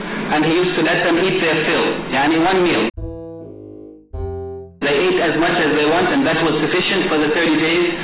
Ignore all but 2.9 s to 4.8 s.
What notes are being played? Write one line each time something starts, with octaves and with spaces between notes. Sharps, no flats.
G#2 E3
G#1
F2 C3